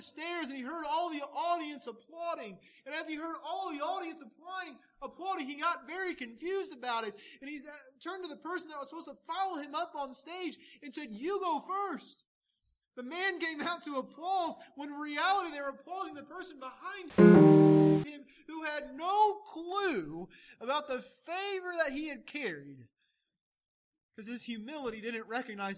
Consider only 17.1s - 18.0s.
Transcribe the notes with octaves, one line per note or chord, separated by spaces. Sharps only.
F3 G#3
D#3 G3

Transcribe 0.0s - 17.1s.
stairs and he heard all the audience applauding. And as he heard all the audience applauding, applauding, he got very confused about it. And he uh, turned to the person that was supposed to follow him up on stage and said, you go first. The man came out to applause when in reality they were applauding the person behind